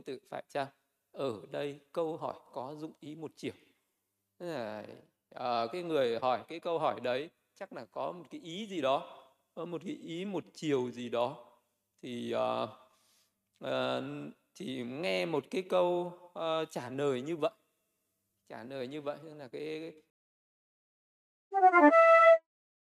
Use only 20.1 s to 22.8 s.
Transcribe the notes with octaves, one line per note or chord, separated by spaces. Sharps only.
G4
F#4
F4
D4
E5